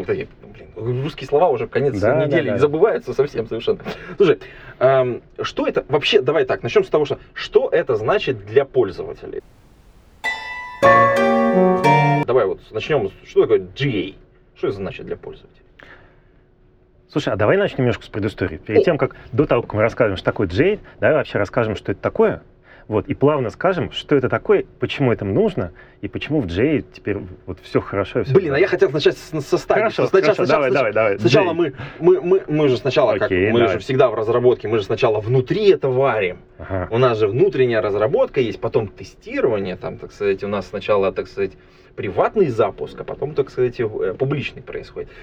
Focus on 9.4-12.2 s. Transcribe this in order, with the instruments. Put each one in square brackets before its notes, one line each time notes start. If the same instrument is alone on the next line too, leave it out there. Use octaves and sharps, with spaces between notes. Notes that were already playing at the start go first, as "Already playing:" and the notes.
[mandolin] A5 B5
[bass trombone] A#2 [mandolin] A#3 B4 [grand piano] C#5 C#6 A6
[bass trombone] A#3 [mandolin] G4
[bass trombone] F#3
[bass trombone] D3 [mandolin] A#4 F5 A5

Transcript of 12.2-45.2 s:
Давай вот начнем, что такое GA? Что это значит для пользователей? Слушай, а давай начнем немножко с предыстории. Перед тем, как до того, как мы расскажем, что такое Джей, давай вообще расскажем, что это такое. Вот, и плавно скажем, что это такое, почему это нужно, и почему в Джей теперь вот все хорошо. и всё Блин, а я здорово. хотел начать с- со стадии. Хорошо, Сначала- хорошо, сначала- давай, давай, давай. Сначала мы, мы, мы, мы же сначала, как Окей, мы давай. же всегда в разработке, мы же сначала внутри это варим. Ага. У нас же внутренняя разработка есть, потом тестирование, там, так сказать, у нас сначала, так сказать, приватный запуск, а потом, так сказать, э, публичный происходит.